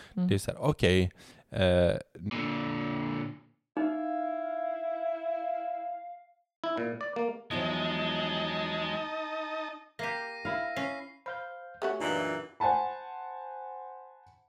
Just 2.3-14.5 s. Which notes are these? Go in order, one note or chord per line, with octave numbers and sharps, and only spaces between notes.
A#2 D3
D#4 E4 F5
E4
A#2
D5
A#3
E2 F3 F#3 G#3 D#4 D#5 A5
A#3 G4 A#6 C7 D#7
E4 F5
C#4 C7
C5 F5 B5 G6
A3 C#4 F#4 G4
F#2 A#2 E3 D4 D#4 F4
C5 F#5 G#5 A5 B5